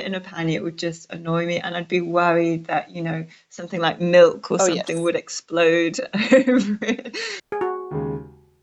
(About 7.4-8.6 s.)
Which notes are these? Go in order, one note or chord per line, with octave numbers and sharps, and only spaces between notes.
G#4
F#4
D#2 C#3 G#3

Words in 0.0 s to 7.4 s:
it in a pannier it would just annoy me and i'd be worried that you know something like milk or Oh, something yes. would explode over it